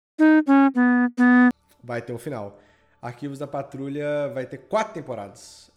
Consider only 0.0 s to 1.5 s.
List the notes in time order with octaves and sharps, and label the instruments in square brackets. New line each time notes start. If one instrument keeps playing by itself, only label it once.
[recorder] D#4
C#4
B3
B3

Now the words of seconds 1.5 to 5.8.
Vai ter um final. Arquivos da Patrulha vai ter quatro temporadas.